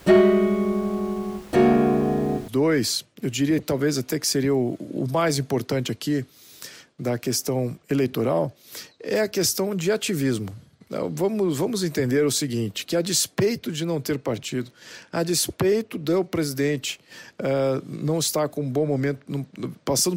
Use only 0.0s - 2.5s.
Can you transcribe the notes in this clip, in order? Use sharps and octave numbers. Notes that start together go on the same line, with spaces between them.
G3 G#3 F#4 D#5 E5
D2 C3 G#3 A#3 D4 F#4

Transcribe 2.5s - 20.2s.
dois, eu diria talvez até que seria o, o mais importante aqui da questão eleitoral, é a questão de ativismo. Vamos, vamos entender o seguinte: que a despeito de não ter partido, a despeito do presidente uh, não estar com um bom momento, passando